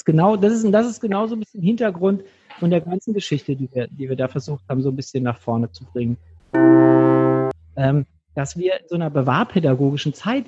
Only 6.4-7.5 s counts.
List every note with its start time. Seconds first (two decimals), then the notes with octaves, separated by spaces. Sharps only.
6.55 C3 E4